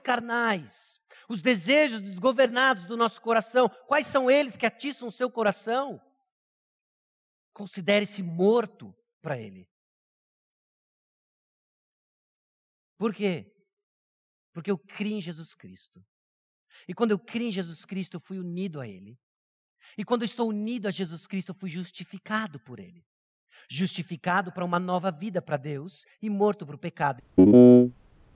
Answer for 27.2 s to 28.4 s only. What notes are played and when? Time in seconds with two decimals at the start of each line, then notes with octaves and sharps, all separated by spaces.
27.38 F#2
27.45 G#2
27.53 B2